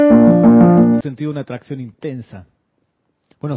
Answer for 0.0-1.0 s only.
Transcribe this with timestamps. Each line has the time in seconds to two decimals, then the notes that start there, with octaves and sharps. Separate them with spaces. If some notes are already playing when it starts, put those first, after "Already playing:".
Already playing: D4
0.10 A#2
0.27 F3
0.44 A#2
0.61 F3
0.77 A#2